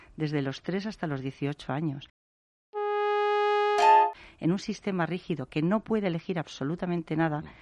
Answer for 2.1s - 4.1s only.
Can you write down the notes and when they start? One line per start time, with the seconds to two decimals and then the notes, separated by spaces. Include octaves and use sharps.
2.76 G#4
3.78 F4 D#5 A5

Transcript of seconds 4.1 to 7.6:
en un sistema rígido que no puede elegir absolutamente nada,